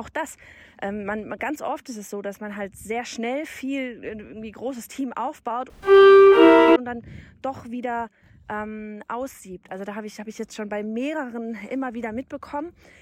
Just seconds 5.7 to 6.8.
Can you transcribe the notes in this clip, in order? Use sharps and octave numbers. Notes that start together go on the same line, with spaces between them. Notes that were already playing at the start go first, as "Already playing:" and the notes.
G4
E4 A#4